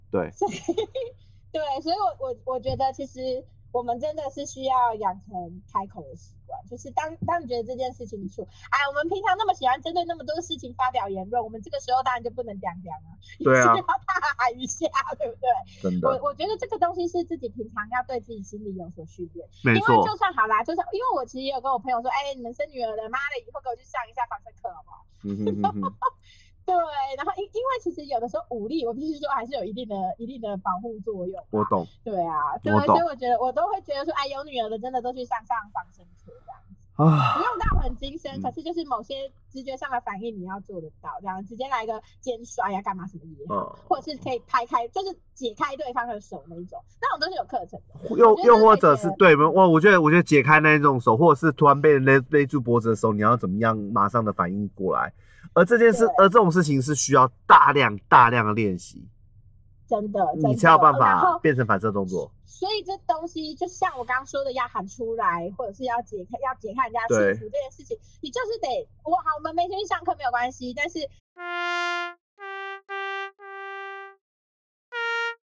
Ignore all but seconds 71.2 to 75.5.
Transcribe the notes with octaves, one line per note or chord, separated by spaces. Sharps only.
F4
G4
G4
G4
A#4